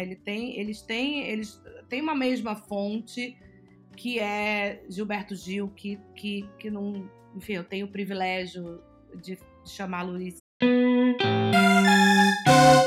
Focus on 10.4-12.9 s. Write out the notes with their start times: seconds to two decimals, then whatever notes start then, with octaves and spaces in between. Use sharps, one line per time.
10.62 B3
11.20 A2 G4
11.53 G3 F5
11.85 G#5 A6
12.46 D3 C4 C5 F#5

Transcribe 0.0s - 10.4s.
Ele tem, eles têm, eles têm uma mesma fonte que é Gilberto Gil, que, que, que não, enfim, eu tenho o privilégio de chamá-lo